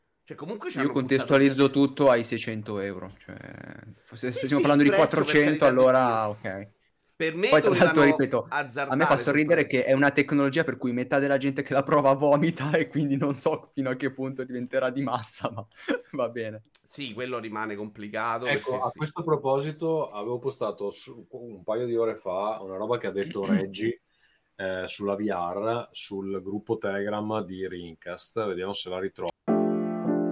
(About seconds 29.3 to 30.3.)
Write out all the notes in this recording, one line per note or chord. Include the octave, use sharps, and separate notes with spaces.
F3 A3 D4 G4
F3 A3 D4 G4